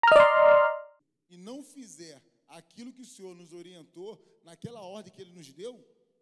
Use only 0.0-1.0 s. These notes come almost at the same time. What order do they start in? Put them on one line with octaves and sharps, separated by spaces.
A#5 F6 D#5 D5 C6